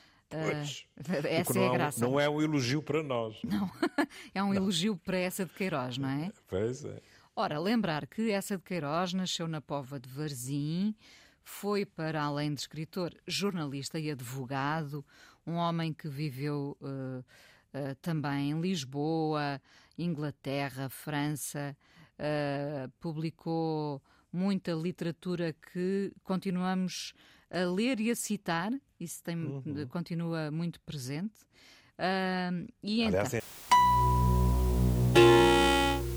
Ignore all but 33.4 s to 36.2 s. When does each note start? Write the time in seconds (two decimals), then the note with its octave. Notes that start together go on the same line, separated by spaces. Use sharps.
33.71 B1 B5
35.15 C#4 F4 A#4 A5